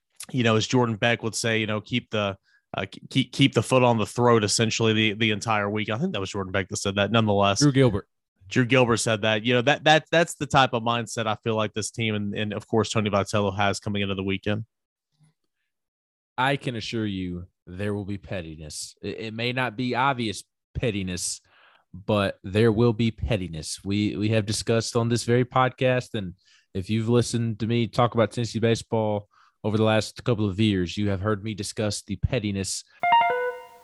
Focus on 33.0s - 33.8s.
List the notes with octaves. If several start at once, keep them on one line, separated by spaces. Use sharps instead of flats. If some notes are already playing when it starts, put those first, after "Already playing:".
F5
A#5
F5
B4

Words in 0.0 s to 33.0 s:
you know, as Jordan Beck would say, you know, keep the uh, keep keep the foot on the throat essentially the the entire week. I think that was Jordan Beck that said that. Nonetheless, Drew Gilbert. Drew Gilbert said that. You know that that that's the type of mindset I feel like this team and, and of course Tony Vitello has coming into the weekend. I can assure you there will be pettiness. It, it may not be obvious pettiness, but there will be pettiness. We we have discussed on this very podcast, and if you've listened to me talk about Tennessee baseball over the last couple of years, you have heard me discuss the pettiness